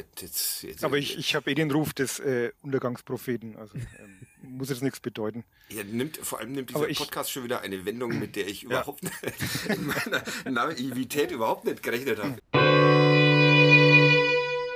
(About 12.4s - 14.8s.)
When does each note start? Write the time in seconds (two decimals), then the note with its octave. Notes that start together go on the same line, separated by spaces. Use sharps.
12.54 D3 F#4 B4 C5